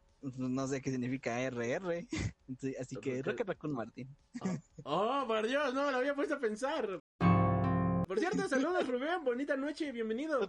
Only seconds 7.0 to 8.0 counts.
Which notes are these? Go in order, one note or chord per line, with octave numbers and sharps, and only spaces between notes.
C2 G#2 F3 A4 C#6 E7
C4